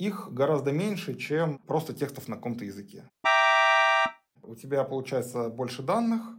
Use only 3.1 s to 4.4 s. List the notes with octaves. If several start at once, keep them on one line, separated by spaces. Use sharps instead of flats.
E5 G5 A#5 D6